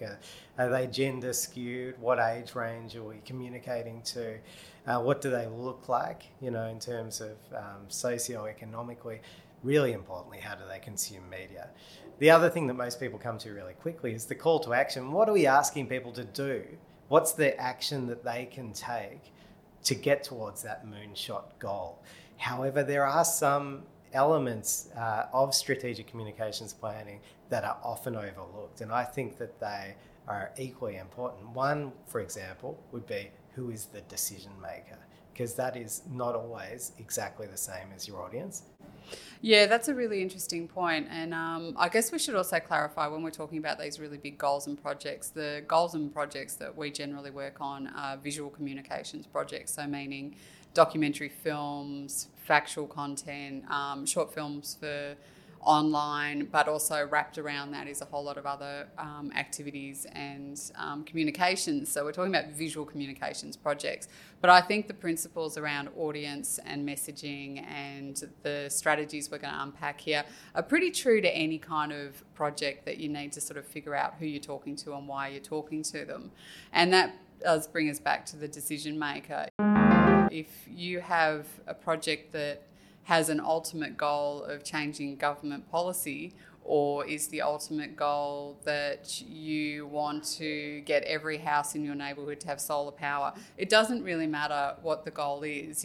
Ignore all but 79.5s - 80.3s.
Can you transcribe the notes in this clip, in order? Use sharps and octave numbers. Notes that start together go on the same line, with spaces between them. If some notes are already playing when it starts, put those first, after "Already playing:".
G#3
D#2
F3 F4
G#3 G4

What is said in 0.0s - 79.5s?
Uh, are they gender skewed? What age range are we communicating to? Uh, what do they look like, you know, in terms of um, socioeconomically? Really importantly, how do they consume media? The other thing that most people come to really quickly is the call to action. What are we asking people to do? What's the action that they can take to get towards that moonshot goal? However, there are some elements uh, of strategic communications planning that are often overlooked, and I think that they are equally important. One, for example, would be who is the decision maker, because that is not always exactly the same as your audience. Yeah, that's a really interesting point. And um, I guess we should also clarify when we're talking about these really big goals and projects, the goals and projects that we generally work on are visual communications projects. So, meaning documentary films, factual content, um, short films for online, but also wrapped around that is a whole lot of other um, activities and um, communications. So we're talking about visual communications projects. But I think the principles around audience and messaging and the strategies we're going to unpack here are pretty true to any kind of project that you need to sort of figure out who you're talking to and why you're talking to them. And that does bring us back to the decision maker.